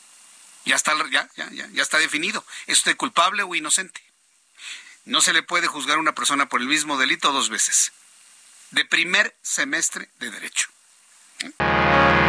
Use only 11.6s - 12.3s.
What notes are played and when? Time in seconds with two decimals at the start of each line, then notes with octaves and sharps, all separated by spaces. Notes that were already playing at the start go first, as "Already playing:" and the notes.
Already playing: D#2 C#3 F3 G#3
11.91 C#4